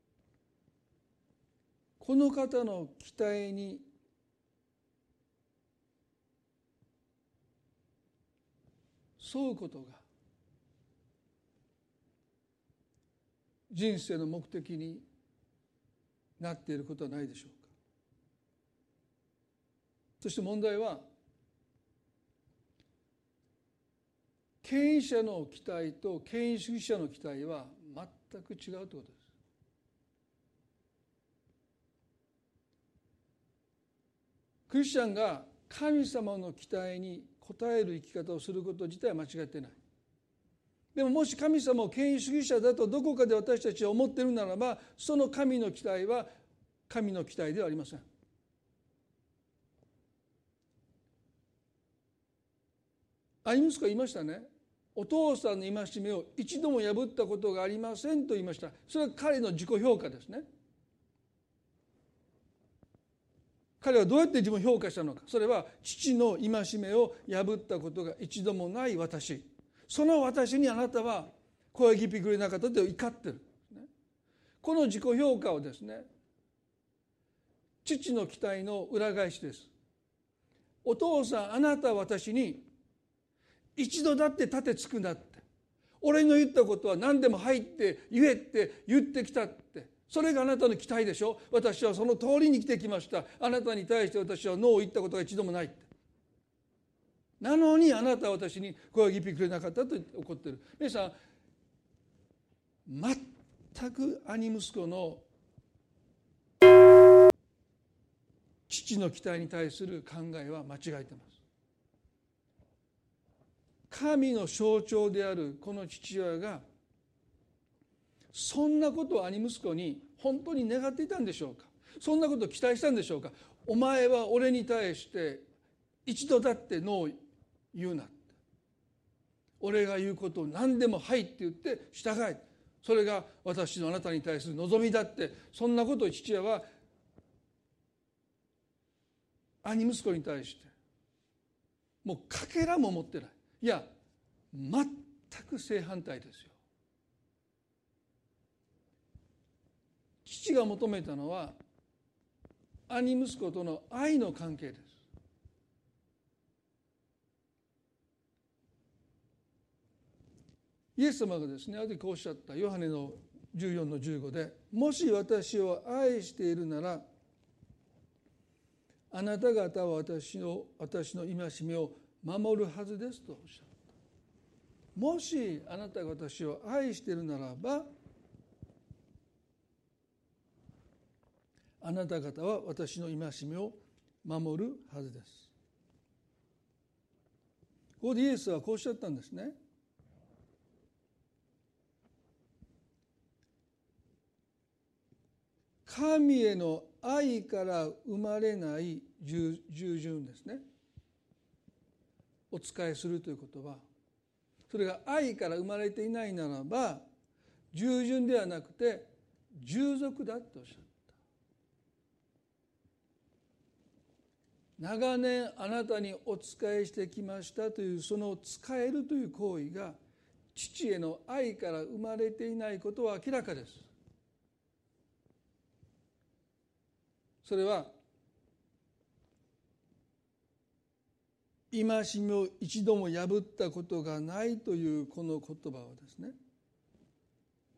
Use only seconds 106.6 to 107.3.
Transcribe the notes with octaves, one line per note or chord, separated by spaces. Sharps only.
F#4 D#5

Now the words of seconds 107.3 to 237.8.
父の期待に対する考えは間違えてます。神の象徴であるこの父親がそんなことを兄息子に本当に願っていたんでしょうか？そんなことを期待したんでしょうか？お前は俺に対して一度だってノー言うな俺が言うことを何でも「はい」って言って従え。それが私のあなたに対する望みだって。そんなことを父親は兄息子に対してもうかけらも持ってない。いや全く正反対ですよ。父が求めたのは兄息子との愛の関係ですイエス様がですねある時こうおっしゃったヨハネの 14の15で「もし私を愛しているなら あなた方は私の私の戒めを守るはずです」とおっしゃった。もしあなたが私を愛しているならばあなた方は私の戒めを守るはずです。ここでイエスはこうおっしゃったんですね。神への愛から生まれない従順ですねお仕えするということはそれが愛から生まれていないならば従順ではなくて従属だとおっしゃった長年あなたにお仕えしてきましたというその使えるという行為が父への愛から生まれていないことは明らかですそれは戒めを一度も破ったことがないというこの言葉はですね